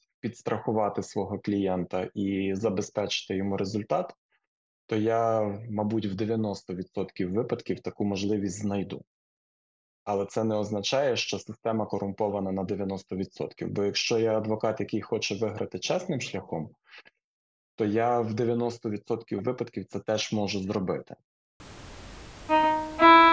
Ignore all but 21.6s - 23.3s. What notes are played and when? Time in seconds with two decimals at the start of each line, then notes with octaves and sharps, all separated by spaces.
22.50 D#4
23.00 E4